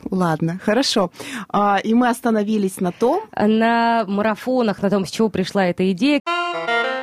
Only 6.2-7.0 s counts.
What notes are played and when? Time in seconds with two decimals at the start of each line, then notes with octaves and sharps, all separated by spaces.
6.27 F4
6.54 E3
6.68 A#3
6.84 C4